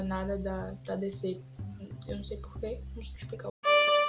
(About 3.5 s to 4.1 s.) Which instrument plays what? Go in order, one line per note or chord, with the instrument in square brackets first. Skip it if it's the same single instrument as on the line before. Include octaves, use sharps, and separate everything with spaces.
[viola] D5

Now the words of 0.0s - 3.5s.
nada da, da DC, eu não sei porquê, não sei explicar